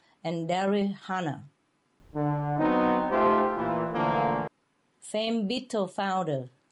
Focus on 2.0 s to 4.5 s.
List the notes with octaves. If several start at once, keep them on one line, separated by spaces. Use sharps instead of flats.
D3
F#3 B3 C4 D#4
G#2 A3 F4 G4 C5
A#2 E3
A#2 D3 E3 F3 A3 A#3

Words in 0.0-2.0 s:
and Daryl Hannah.